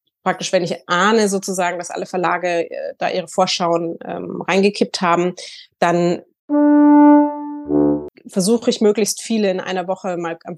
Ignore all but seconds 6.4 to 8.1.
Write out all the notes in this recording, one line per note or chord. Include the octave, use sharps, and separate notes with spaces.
D4
D2